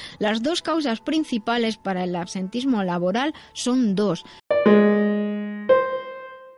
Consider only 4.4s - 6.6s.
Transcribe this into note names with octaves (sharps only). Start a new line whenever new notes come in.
D5
G#3
C5